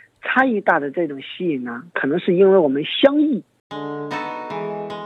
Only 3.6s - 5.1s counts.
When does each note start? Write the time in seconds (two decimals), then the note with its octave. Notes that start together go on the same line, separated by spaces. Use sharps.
3.71 D3 G#3
4.11 B3 D#4 F#4 A4
4.50 E3 G#3
4.90 G#3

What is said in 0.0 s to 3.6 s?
差异大的这种吸引呢，可能是因为我们相异，